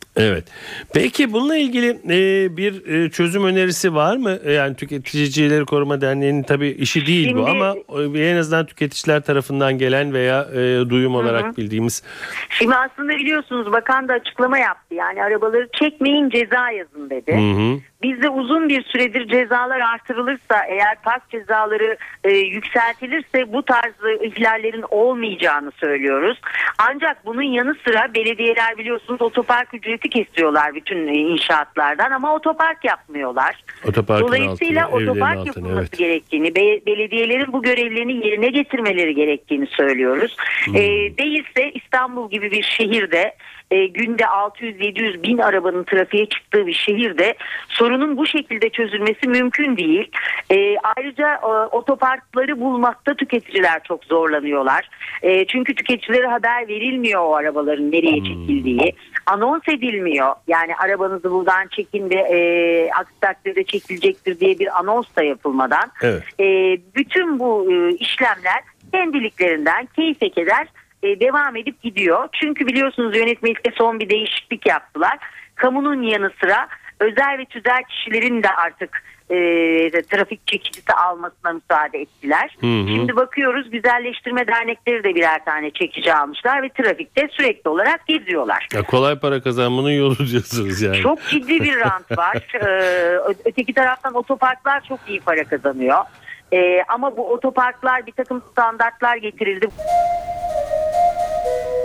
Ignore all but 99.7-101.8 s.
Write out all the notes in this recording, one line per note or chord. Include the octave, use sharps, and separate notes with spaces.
D#5
F5
F5
D#5
D5
D#5
F5
D#5
B4